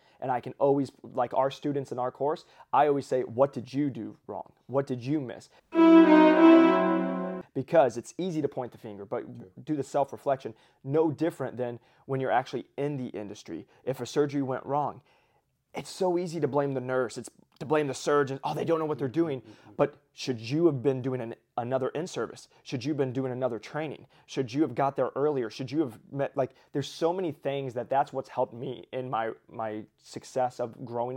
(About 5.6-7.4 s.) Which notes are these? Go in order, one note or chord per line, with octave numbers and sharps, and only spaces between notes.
F#3 C4 E4
D#4
E4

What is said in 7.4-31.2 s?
Because it's easy to point the finger, but do the self reflection. No different than when you're actually in the industry. If a surgery went wrong, it's so easy to blame the nurse. It's to blame the surgeon. Oh, they don't know what they're doing. But should you have been doing an, another in service? Should you have been doing another training? Should you have got there earlier? Should you have met like? There's so many things that that's what's helped me in my my success of growing